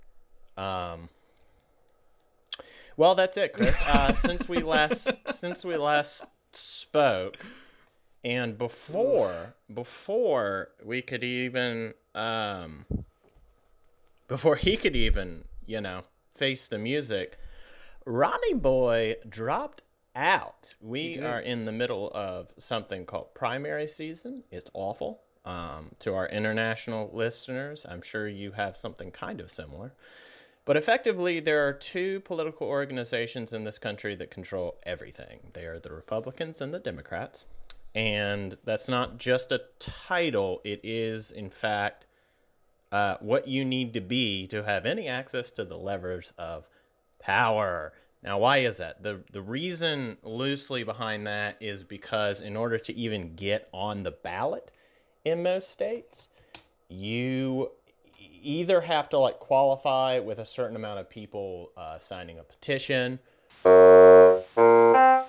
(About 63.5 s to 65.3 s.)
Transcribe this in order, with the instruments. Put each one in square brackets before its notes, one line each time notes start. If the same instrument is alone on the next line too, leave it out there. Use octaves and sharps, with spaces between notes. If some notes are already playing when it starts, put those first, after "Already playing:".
[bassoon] F#2
A#2
C4